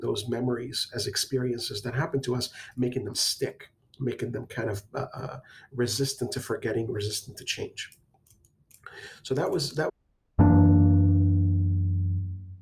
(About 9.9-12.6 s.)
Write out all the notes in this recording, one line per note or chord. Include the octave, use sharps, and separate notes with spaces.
F#2 E3 A#3 D4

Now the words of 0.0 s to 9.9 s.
those memories as experiences that happen to us, making them stick making them kind of uh, uh, resistant to forgetting, resistant to change. So that was that